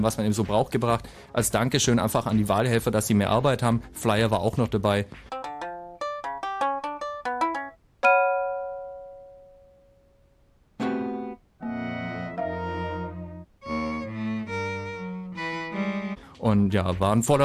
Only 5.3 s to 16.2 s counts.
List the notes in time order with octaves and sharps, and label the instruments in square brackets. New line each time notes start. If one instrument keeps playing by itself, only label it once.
[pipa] C4
D3
F3
D5
C#3
G4
C#4
D4
D5
B3
E4
C#4
[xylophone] C#5 F#5 B5 F6 D#7
[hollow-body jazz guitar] A3 B3 C4 D#4 F#4 G4
[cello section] F2 A#2 [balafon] A#3 [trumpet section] D#5 E5 F#5
[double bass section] F2 [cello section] F3 D#4 [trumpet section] A#4 [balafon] E5 F5
[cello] D#2 C#5
A2 A3
G2 A#4
F#3
E3 B4
G3 G#3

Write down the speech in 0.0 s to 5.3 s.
was man eben so braucht, gebracht. Als Dankeschön einfach an die Wahlhelfer, dass sie mehr Arbeit haben. Flyer war auch noch dabei.